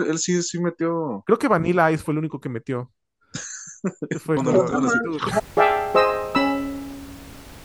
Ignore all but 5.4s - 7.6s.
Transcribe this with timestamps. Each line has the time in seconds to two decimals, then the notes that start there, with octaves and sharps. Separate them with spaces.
5.57 G#4 D5 E5 F5 G5 A5
5.94 G#4 C5 D#5 E6
6.35 C#4 B5 E6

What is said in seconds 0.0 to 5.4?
Él sí, sí metió. Creo que Vanilla Ice fue el único que metió. Fue Cuando como, lo- no, tú-